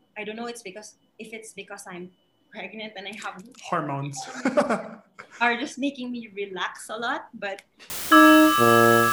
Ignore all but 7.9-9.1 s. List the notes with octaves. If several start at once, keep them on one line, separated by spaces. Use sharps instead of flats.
D#4 D6 E6 G#6
A#2